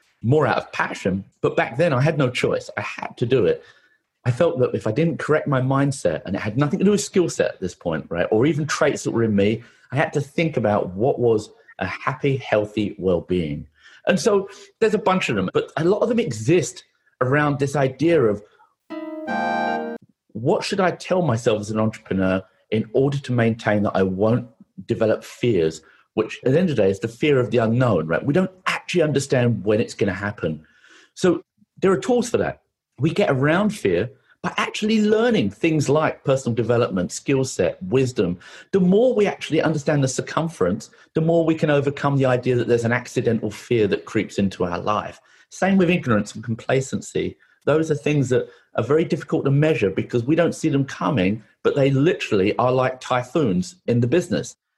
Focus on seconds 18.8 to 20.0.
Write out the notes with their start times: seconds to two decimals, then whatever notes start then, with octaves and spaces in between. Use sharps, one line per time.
18.90 D#4 E4
19.27 G#2 F3 G#3 A#3 G5
19.67 A#4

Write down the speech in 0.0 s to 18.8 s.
more out of passion. But back then, I had no choice. I had to do it. I felt that if I didn't correct my mindset, and it had nothing to do with skill set at this point, right, or even traits that were in me, I had to think about what was a happy, healthy well being. And so there's a bunch of them, but a lot of them exist around this idea of